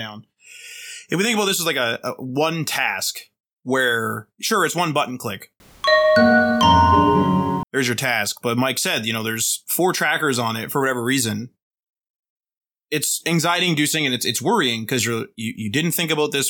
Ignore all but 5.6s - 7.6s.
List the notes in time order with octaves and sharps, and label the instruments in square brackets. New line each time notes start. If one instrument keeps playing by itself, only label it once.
[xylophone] D#5 C#6
[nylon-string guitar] A#3 A#4 F#5 [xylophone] F#6
[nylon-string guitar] F2 A2 C#4 [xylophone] A#5 C6
[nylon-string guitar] E2 D4 G#4
D3 F#3 C#4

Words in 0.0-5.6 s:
down. If we think about this as like a, a one task where, sure, it's one button click.